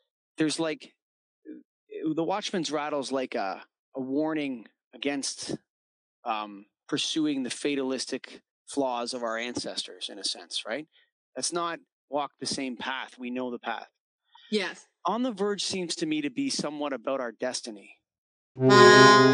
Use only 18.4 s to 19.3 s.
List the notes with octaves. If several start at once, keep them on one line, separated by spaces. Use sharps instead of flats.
C3
B2 G#3
C3
C#3
C3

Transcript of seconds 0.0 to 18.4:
there's like the Watchman's rattle is like a, a warning against um, pursuing the fatalistic flaws of our ancestors, in a sense, right? Let's not walk the same path. We know the path. Yes. On the Verge seems to me to be somewhat about our destiny